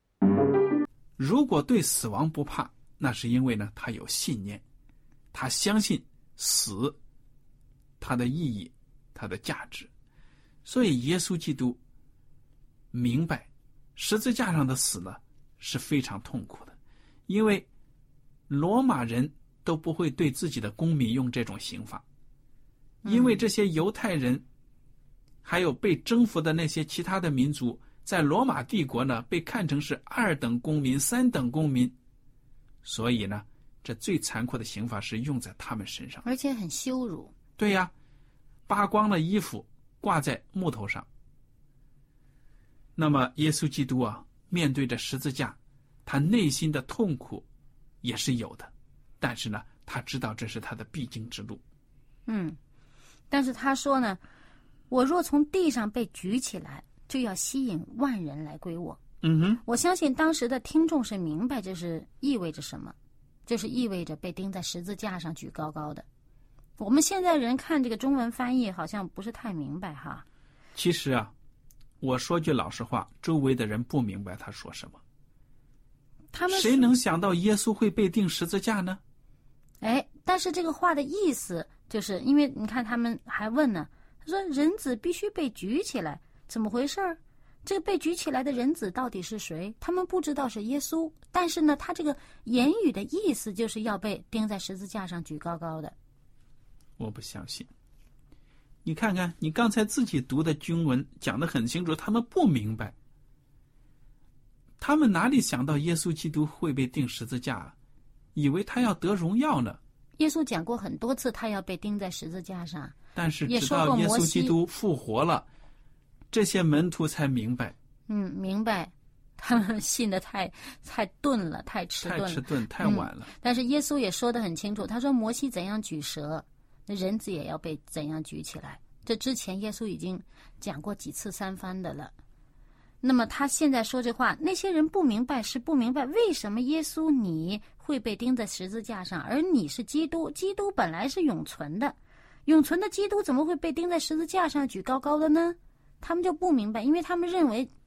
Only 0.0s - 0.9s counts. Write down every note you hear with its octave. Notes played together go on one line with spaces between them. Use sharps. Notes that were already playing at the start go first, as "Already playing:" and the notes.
G2
C#3
G4
D4